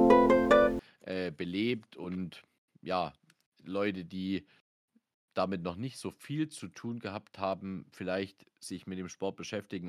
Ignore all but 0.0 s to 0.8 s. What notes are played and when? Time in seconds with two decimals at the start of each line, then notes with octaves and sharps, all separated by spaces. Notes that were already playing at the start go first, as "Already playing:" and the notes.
Already playing: A3 C4 F4 A4
0.10 B4
0.30 C5
0.51 B4 D5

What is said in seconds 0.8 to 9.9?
äh, belebt und ja, Leute, die damit noch nicht so viel zu tun gehabt haben, vielleicht sich mit dem Sport beschäftigen